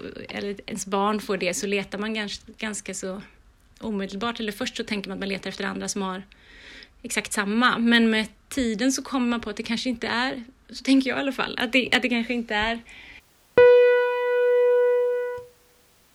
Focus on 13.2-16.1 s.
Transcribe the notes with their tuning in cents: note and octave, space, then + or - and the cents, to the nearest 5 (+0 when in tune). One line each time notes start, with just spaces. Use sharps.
B4 -15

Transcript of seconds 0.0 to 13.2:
eller ens barn får det, så letar man ganska, ganska så omedelbart, eller först så tänker man att man letar efter andra som har exakt samma, men med tiden så kommer man på att det kanske inte är, så tänker jag i alla fall, att det, att det kanske inte är